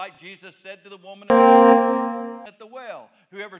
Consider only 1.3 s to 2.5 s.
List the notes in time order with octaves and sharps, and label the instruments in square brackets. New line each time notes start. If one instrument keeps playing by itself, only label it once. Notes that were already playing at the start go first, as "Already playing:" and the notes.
Already playing: [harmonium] A#3 C4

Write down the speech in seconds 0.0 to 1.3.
like Jesus said to the woman